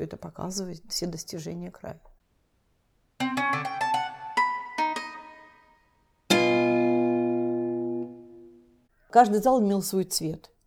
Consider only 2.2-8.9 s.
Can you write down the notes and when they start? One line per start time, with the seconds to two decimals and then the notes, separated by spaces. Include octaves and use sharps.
3.20 C4
3.37 C#4
3.53 D3
3.65 G5
3.81 A5
3.94 F#5
4.37 B5
4.78 D#4
4.96 D#5
6.30 B2 F4 G#5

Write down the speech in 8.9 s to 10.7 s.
Каждый зал имел свой цвет.